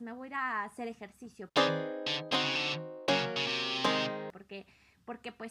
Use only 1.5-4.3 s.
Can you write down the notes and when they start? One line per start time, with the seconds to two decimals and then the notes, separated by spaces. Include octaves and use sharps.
1.56 D#3 C4 D#4 G#4 B4 D5
2.07 D3
2.32 D3 C4 D#4 F#4
2.43 C#3
2.55 D3
3.08 C#3 F#3 A#3 C#4 F#4
3.37 C#3
3.47 C3
3.84 D#3 G#3 C4 D#4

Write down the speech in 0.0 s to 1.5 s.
me voy a hacer ejercicio